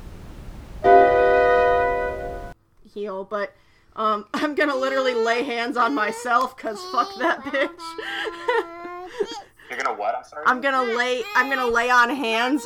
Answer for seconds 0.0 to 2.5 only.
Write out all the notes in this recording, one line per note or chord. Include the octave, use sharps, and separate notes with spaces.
C#4 F4 G4 B4 D#5 F5